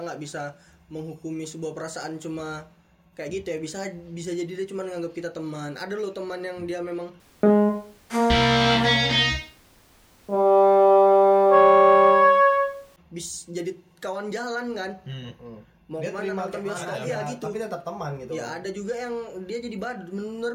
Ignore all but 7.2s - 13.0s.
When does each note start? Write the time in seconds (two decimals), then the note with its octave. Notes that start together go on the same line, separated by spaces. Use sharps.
7.43 G#3
8.12 A#3
8.30 C2 G3 E4
8.84 C#4
9.10 D#4
10.30 G3
11.52 C#5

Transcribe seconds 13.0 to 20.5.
bis jadi kawan jalan kan. Mau Dia ke mana terima bioskop mana, ya gitu. Tapi tetap teman gitu. Ya ada juga yang dia jadi badut, bener